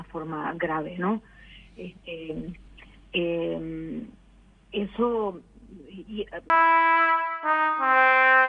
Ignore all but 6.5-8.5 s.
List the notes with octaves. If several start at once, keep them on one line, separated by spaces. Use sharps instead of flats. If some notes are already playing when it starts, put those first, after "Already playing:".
Already playing: E4
D#4
C4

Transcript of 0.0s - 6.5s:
forma grave, ¿no? Este, eso, y,